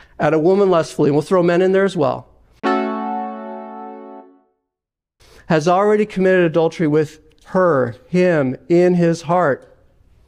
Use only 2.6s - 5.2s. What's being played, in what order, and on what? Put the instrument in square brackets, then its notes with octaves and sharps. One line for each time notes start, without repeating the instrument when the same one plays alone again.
[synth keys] A3 C#4 F#4 A4